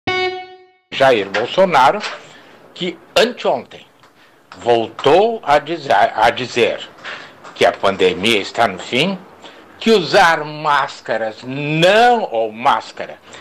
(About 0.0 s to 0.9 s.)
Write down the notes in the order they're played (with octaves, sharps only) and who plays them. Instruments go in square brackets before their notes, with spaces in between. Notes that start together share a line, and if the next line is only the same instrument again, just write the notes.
[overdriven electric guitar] F#4